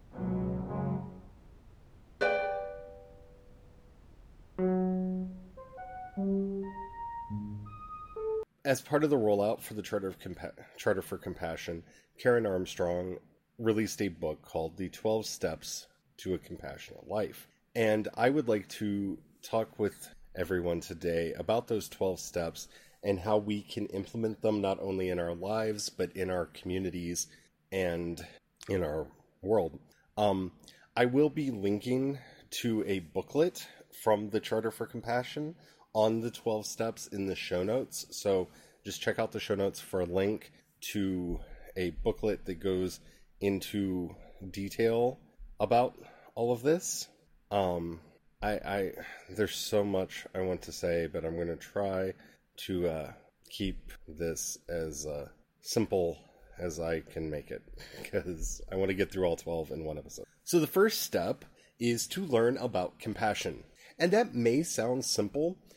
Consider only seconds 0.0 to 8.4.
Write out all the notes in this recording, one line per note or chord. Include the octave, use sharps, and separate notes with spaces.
C#2 B2 F#3
F#2 C#3 F#3 G#3
B4 D5 G5
F#3
C5
F#5
G3
A#5
G#2
D#6
A4